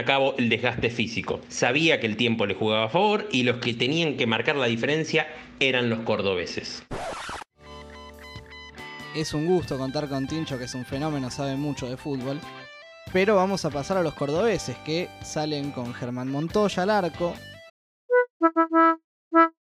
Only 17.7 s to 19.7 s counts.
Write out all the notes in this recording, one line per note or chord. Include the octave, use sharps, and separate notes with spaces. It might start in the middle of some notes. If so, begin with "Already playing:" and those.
B4
E4
E4
E4
E4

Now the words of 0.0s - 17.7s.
cabo el desgaste físico. Sabía que el tiempo le jugaba a favor y los que tenían que marcar la diferencia eran los cordobeses. Es un gusto contar con Tincho, que es un fenómeno, sabe mucho de fútbol. Pero vamos a pasar a los cordobeses, que salen con Germán Montoya al arco,